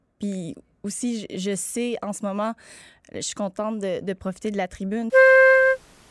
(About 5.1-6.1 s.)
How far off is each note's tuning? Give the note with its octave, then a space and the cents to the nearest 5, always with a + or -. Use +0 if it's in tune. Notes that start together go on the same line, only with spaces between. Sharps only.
C5 +10